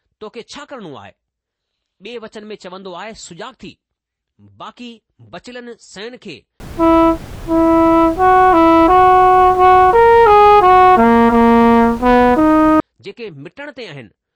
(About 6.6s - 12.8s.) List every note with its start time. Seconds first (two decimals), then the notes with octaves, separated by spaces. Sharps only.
6.79 E4
7.49 E4
8.19 F#4
8.53 E4
8.88 F#4
9.57 F#4
9.93 A#4
10.27 G#4
10.62 F#4
10.97 A#3
11.31 A#3
12.02 B3
12.37 D#4